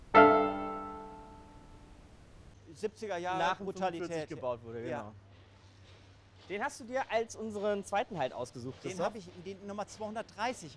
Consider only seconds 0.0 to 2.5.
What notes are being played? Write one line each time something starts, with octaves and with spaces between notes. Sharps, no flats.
G2 A4 E5 F5 F6